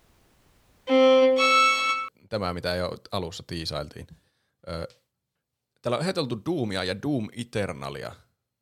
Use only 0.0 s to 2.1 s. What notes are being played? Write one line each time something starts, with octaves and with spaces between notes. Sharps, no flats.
C4
C#6 E6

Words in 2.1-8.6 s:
tämä, mitä jo alussa tiisailtiin. Ö, Täällä on heiteltu Doomia ja Doom Eternalia.